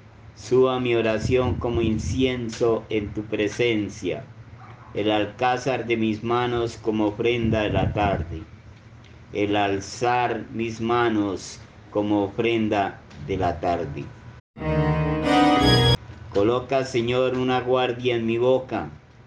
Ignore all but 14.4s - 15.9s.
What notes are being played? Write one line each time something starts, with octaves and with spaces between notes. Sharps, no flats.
D2 D3 D#3
C4 D4 D#4 B4 D#5 F#5
B1 E2 G#4 A#4 G#6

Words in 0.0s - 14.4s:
suba mi oración como incienso en tu presencia el alcázar de mis manos como ofrenda de la tarde, el alzar mis manos como ofrenda de la tarde.